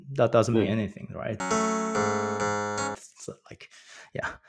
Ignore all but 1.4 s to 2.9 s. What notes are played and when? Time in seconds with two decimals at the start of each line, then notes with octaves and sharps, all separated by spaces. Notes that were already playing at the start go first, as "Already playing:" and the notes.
Already playing: F#3 C#4
1.51 A3
1.95 G#2
2.40 G#2
2.78 C#4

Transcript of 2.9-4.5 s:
So like, yeah.